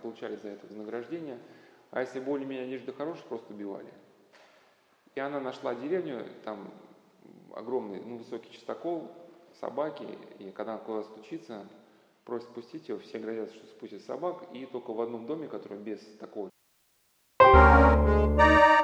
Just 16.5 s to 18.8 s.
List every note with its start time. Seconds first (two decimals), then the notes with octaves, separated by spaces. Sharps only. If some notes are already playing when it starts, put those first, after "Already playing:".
17.40 G4 C5
17.54 D2 C4 C#4 A#4
18.04 G#3
18.38 D#4 D5 A#5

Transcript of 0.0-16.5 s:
получали за это вознаграждение– а если более-менее одежда хорошая, просто убивали. И она нашла деревню, там огромный, ну, высокий чистокол, собаки, и когда она куда стучится, просит пустить ее, все грозятся, что спустят собак, и только в одном доме, который без такого